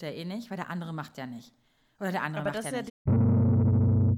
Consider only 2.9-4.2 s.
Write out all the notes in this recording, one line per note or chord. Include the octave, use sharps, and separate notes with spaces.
G2 B2 A3 A#3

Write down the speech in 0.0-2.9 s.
ja eh nicht, weil der andere macht ja nicht. Oder der andere Aber macht das ist ja ja nicht.